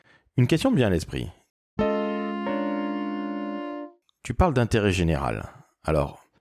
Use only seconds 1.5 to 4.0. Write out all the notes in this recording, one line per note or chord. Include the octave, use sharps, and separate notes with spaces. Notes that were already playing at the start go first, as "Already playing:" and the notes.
G#3 B3 C#4 F4 A4 D#5
D4 A#4 C#5